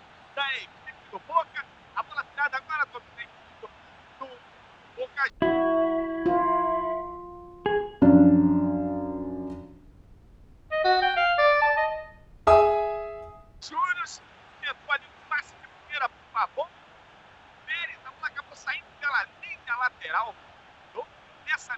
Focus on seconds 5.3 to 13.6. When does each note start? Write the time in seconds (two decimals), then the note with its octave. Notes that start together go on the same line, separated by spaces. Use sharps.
5.42 E4 F#4
6.26 F4
7.66 G#4
8.02 F#2 F3 C#4 D4
10.72 D#5
10.84 F#4
11.02 G5
11.17 F5
11.38 D5
11.62 A5
11.77 D#5
12.47 G#4 E5 G#5 D#6